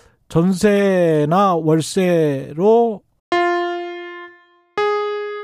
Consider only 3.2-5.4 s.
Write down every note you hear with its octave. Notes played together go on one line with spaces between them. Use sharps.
F4
G#4